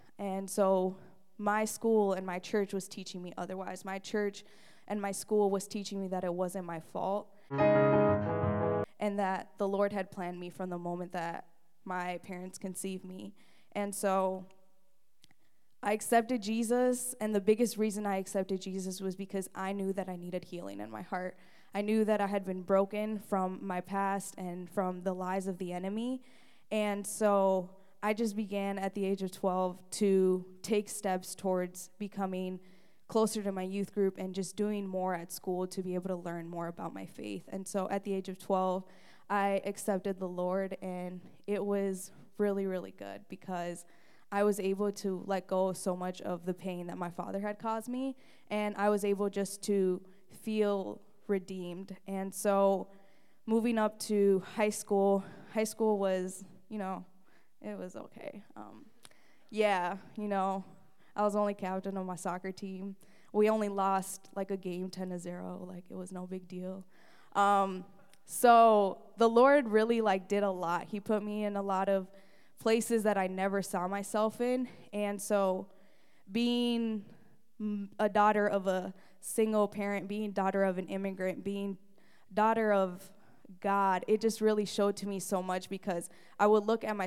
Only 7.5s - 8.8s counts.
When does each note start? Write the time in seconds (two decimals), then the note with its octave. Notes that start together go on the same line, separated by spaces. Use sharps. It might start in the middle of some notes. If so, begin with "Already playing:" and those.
Already playing: C#3
7.58 G#3 D#4 G#4 D#5
7.75 C#3
7.92 G#3 D#4 G#4 D#5
8.08 G#2
8.26 E3 G#3
8.43 G#2
8.61 E3 G#3